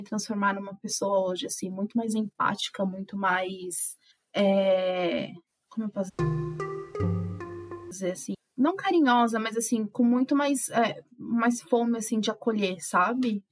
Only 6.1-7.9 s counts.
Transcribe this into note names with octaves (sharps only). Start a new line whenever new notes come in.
C2 C3 D#3 F4
G4
G#4
G2 F3 G4
F4
F4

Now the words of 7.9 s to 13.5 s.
dizer assim? Não carinhosa, mas assim, com muito mais, é, mais fome, assim, de acolher, sabe?